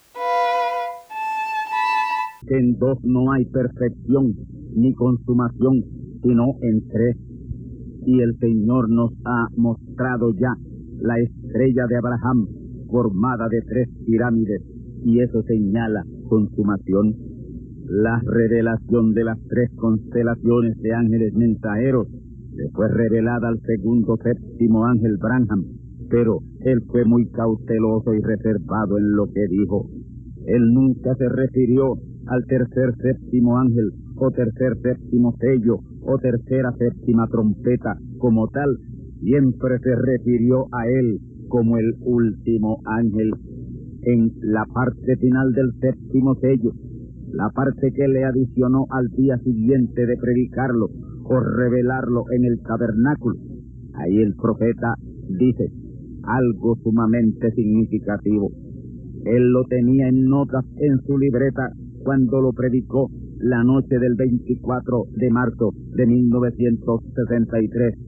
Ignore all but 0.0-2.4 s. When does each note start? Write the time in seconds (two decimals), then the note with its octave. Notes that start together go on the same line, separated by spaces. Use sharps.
0.18 B4 F5
1.13 A5
1.70 A5 B5